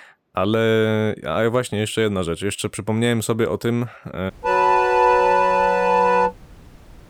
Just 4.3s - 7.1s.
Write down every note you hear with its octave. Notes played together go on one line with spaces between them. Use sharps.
F#3 B4 A5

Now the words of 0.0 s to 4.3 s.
Ale, ale właśnie jeszcze jedna rzecz. Jeszcze przypomniałem sobie o tym,